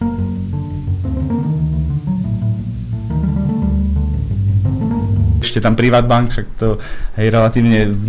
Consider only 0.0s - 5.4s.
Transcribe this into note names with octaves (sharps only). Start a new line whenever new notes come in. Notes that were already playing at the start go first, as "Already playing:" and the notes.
F#1 A#3
F#2
F#1
D3
F#1
F#2
D2 C4
D3 C4
A#3
D3 D#3
D2
D2
D3
A#1 F#3
A2
A2
A#1
A#1
A2
D2 D#3
G3
D3
G3
D3 A3
D2 G3
D2
D3
A1
G2
A1
D3 C4
A1 A3
A#3
G2
D2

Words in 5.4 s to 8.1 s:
ešte tam Privatbank, však to hej, relatívne v